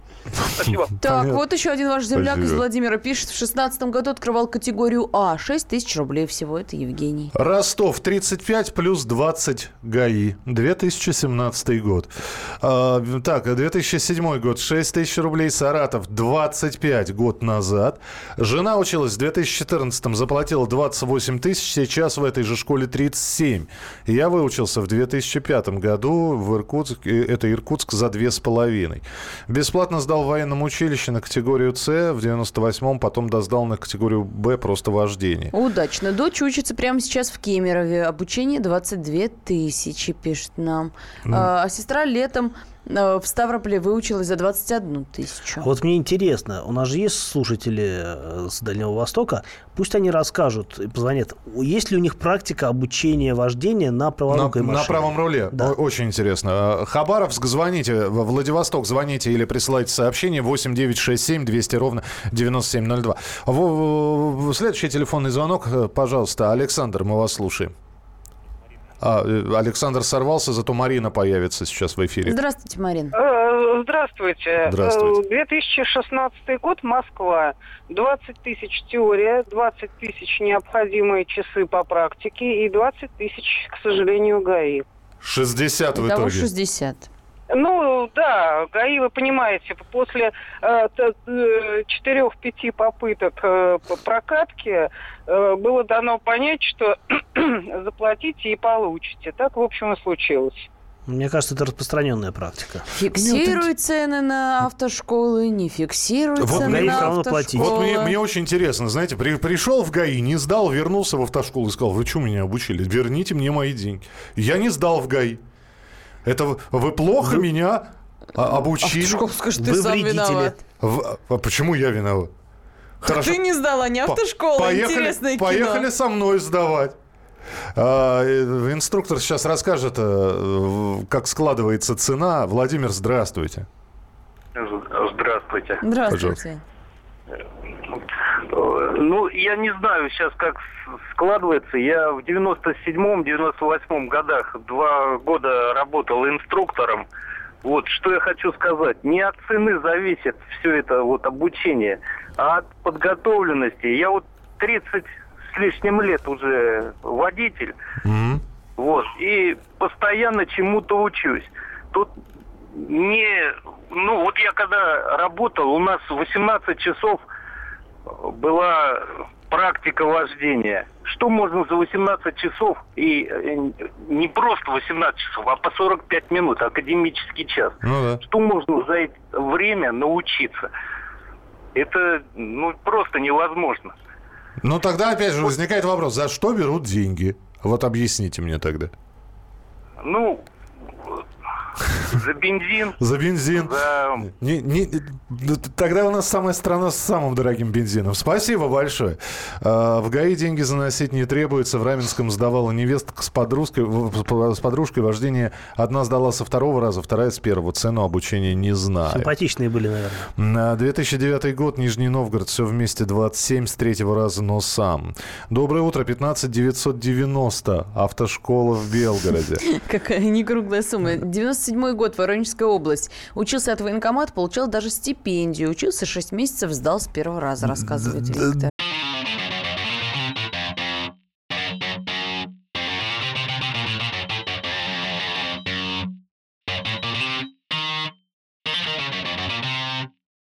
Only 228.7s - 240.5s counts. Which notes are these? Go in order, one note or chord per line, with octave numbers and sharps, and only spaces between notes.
F3
D#3
C#3
C3
A2
F#2
F#2
F2
F#2
A2
A#2
A#2
C#3
C3
A2
F2
F2
F2
F#2
F#2
F#2
F2
F#2
A2
A#2
C3
C3
C3
C3
A#2
A2
A#2
F#2
A2
F#2
F2
F#2
F2
F#2
F2
F#2
F2
F#2
F2
F#2
F2
F#2
F#2
A2
A#2
A#2
C3
D#3
D#3
F3
D#3
C#3
F#2
F2
F#2
A#2
C3